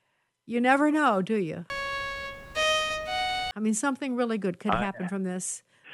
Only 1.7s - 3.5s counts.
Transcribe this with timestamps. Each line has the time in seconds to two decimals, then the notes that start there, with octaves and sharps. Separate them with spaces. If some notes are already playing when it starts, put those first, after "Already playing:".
Already playing: C#5
2.56 D#5
3.08 F#5